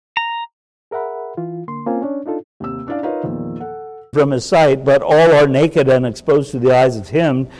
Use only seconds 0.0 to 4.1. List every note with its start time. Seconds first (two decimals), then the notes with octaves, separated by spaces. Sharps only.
0.17 A#5
0.91 G#4 A#4 E5 F#5 B5
1.37 E3 F4
1.68 D3 A#3 C6
1.86 A#3 C4 C#4 F4 C5 G#5
2.02 C#4 D4 C#5
2.26 D4 D#4 F4 A4
2.60 D#2 C3 E6
2.87 C#4 D4 E4 D5 F5
3.03 D#4 F4 A#4 B4 C#5 F5
3.23 E2 A#2 D#3 F3
3.60 A4 F#5